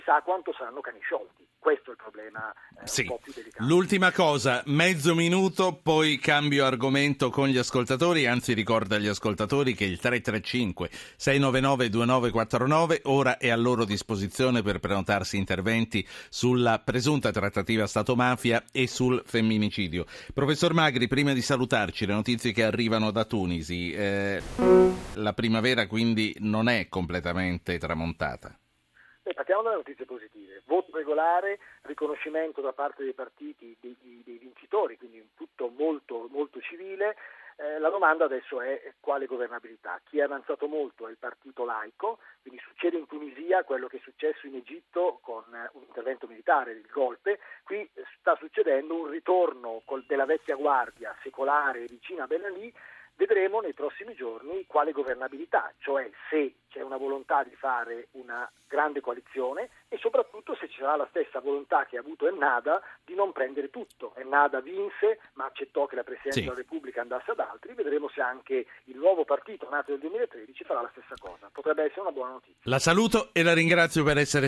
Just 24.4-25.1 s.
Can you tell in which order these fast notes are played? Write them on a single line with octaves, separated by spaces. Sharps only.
B3 F#3 F#4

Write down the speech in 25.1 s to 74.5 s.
la primavera quindi non è completamente tramontata. Beh, partiamo dalle notizie positive. Voto regolare, riconoscimento da parte dei partiti dei, dei vincitori, quindi tutto molto, molto civile. Eh, la domanda adesso è quale governabilità. Chi ha avanzato molto è il partito laico, quindi succede in Tunisia quello che è successo in Egitto con eh, un intervento militare, il golpe, qui sta succedendo un ritorno col, della vecchia guardia secolare vicina a Ben Ali vedremo nei prossimi giorni quale governabilità, cioè se c'è una volontà di fare una grande coalizione e soprattutto se ci sarà la stessa volontà che ha avuto Ennada di non prendere tutto. Ennada vinse ma accettò che la Presidenza sì. della Repubblica andasse ad altri, vedremo se anche il nuovo partito nato nel 2013 farà la stessa cosa. Potrebbe essere una buona notizia. La saluto e la ringrazio per essere